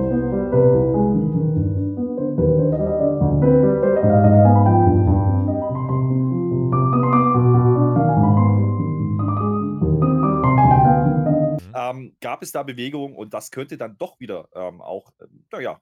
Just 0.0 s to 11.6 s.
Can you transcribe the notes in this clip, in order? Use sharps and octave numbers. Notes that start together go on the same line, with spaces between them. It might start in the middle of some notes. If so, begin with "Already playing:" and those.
Already playing: C2 C5
B3
G3
C3 B4
C2
G#3
D#3
D#3
G2
D4
B3
D3 C5
D#2 B4
D4 C5
D#5
G3
D#5
D3 D5
D2
C4 B4
G3
G3 C5
D#5
G#2
F5
G#2 D#5
F5
B3 G#5
B5
F3 G5
G2
G2
C4
G3 D#5
B5
C3
C6
C3 C6
C4
F3
C3
C3 D6
B3 D#6
C6
B3 D6
B2
B2
D4
D#3 F5
G#5
G#2
B5
B3 C6
G3
D#3
G#2
D4 D#6
D6
G#3 D#6
D3
D#2
C4 D#6
G3 D6
C3 C6
G#5
D2
G5
B3 F5
D#3
D3 D#5